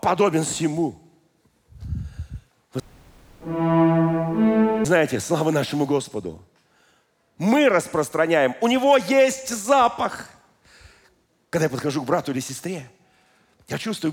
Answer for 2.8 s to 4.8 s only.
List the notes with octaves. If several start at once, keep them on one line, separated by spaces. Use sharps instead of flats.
E3
A3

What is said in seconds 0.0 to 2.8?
подобен всему? Вы